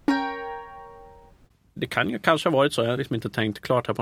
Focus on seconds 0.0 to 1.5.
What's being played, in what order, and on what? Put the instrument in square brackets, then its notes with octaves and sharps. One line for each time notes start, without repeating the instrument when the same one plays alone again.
[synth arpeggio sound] C#4 [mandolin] A#4 C#5 G5